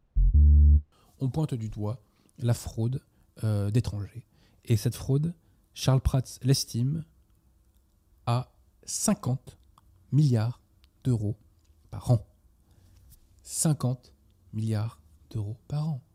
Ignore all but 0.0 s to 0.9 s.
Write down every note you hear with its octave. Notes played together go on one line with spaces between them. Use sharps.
F1
D2